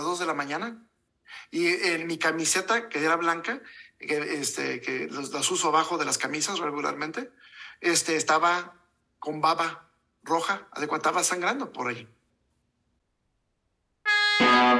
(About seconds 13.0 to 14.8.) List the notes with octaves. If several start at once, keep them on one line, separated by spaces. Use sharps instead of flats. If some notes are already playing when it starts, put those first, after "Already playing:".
G#4
B2 B3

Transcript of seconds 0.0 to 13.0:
dos de la mañana. Y en mi camiseta, que era blanca, que, este, que las uso abajo de las camisas regularmente, este, estaba con baba roja, estaba sangrando por ahí.